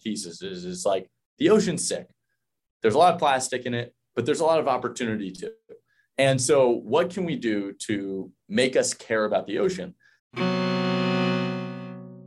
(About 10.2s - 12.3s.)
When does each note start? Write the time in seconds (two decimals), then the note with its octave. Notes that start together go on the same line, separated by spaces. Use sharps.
10.35 C3 F#3 B3